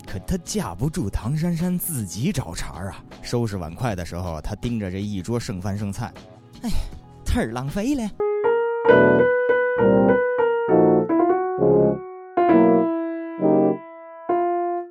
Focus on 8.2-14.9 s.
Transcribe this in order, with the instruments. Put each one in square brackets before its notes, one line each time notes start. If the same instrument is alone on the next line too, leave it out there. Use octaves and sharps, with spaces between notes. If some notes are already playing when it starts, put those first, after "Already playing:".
Already playing: [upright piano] G#4
A#4
A#4
[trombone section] E2 B2 F#3 A3 D4 [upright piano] B4
[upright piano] B4
B4
[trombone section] C2 A#2 G3 C4 [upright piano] A#4
[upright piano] B4
A#4
[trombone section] A#2 F3 A#3 D#4 F#4 [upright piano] A4
[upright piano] E4
F4
F#4
[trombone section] D2 C#3 F3 G#3
[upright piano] F4
[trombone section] B2 F#3 A#3 [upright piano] E4
[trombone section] C#3 F#3 A#3 D#4 G4
[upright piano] F4